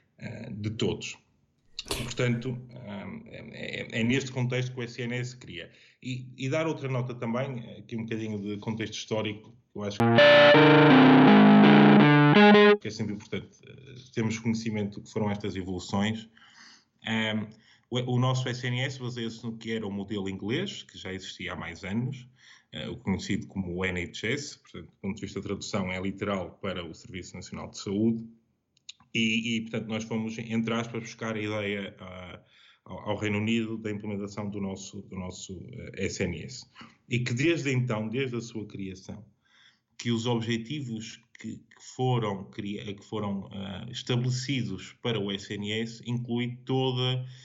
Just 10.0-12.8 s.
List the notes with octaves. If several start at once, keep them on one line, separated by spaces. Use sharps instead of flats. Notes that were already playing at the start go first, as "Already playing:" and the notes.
Already playing: A#2
D3 D5
D3 A#4
C4
G#3
D3
D3
G#3 G#4
G#4